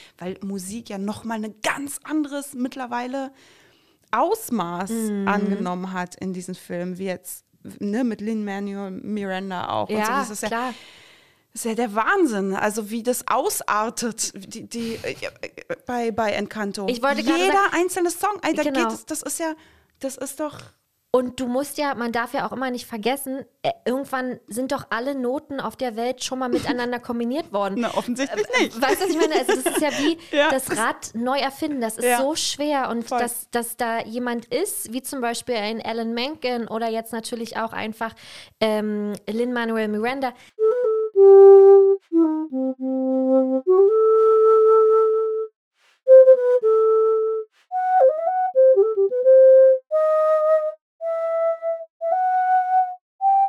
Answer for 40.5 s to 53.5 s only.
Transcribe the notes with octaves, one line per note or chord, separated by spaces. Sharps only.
A4
B4
A4
G4
E4
D#4
C4
C4
F#4
G4
A4
C5
C5
B4
A4
F#5
C5
D#5
E5
F#5
C5
G4
A4
G4
B4
C5
D#5
E5
E5
F#5
G5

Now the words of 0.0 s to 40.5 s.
weil Musik ja nochmal ein ganz anderes mittlerweile Ausmaß angenommen hat in diesen Filmen, wie jetzt ne, mit Lin-Manuel Miranda auch. und so. Ja, Das ist ja, klar. das ist ja der Wahnsinn, also wie das ausartet, die, die, äh, bei, bei Encanto. Ich wollte Jeder sagen- einzelne Song, da Genau. geht es, das ist ja, das ist doch, Und du musst ja, man darf ja auch immer nicht vergessen, äh, irgendwann sind doch alle Noten auf der Welt schon mal miteinander kombiniert worden. na, offensichtlich nicht. Weißt du, was ich meine? Also das ist ja wie Ja. das Rad neu erfinden. Das ist Ja. so schwer. Und Voll. dass, dass da jemand ist, wie zum Beispiel ein Alan Menken oder jetzt natürlich auch einfach ähm, Lin-Manuel Miranda,